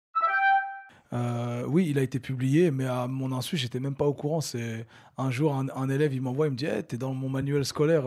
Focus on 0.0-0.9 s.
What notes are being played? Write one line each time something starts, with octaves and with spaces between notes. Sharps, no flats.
E6
E5
G5